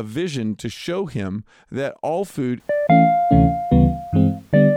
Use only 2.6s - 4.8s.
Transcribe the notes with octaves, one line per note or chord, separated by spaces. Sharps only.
D5
E3 A3 C#4 F5
D2 C3 E3 A3 C#4
D2 C#3 E3 G3 B3
G2 E3 G#3 C4
D3 G3 B3 D5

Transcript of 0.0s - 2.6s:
vision to show him that all food